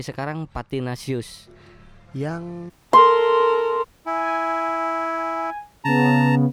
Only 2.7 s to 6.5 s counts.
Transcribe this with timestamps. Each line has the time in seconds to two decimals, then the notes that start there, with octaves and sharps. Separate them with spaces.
2.93 A4 A#4 C6
4.06 E4 G#5
5.85 C#3 B3 A5 A#5